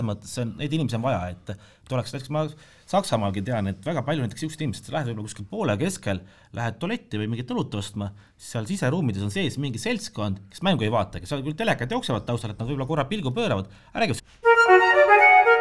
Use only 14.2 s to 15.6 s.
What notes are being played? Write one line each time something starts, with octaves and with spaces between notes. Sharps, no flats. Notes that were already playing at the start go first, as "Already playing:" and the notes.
A#4
F6
F#4
A#5
D5
G#4
F#5
A#4